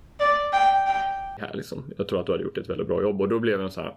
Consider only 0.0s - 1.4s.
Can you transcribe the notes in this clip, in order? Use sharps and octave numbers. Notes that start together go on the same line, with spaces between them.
D5
G5
G5